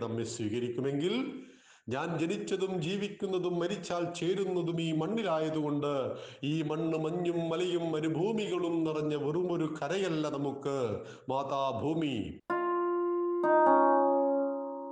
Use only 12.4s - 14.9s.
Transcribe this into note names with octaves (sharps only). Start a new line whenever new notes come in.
F4
D#4
C#4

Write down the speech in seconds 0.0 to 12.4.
നമ്മെ സ്വീകരിക്കുമെങ്കിൽ ഞാൻ ജനിച്ചതും ജീവിക്കുന്നതും മരിച്ചാൽ ചേരുന്നതും ഈ മണ്ണിലായതുകൊണ്ട് ഈ മണ്ണ് മഞ്ഞും മലയും മരുഭൂമികളും നിറഞ്ഞ ഒരു കരയല്ല നമുക്ക്. മാതാഭൂമി